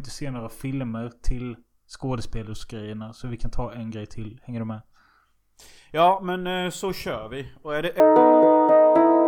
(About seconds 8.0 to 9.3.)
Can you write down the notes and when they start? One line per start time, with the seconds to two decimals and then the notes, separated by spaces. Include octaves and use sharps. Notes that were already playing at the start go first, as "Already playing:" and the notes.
Already playing: D#4 A4
8.16 B3
8.42 B3
8.68 D#4
8.95 E4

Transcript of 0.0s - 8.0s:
inte se några filmer till skådespelersgrejerna. Så vi kan ta en grej till. Hänger du med? Ja, men eh, så kör vi. Och är det,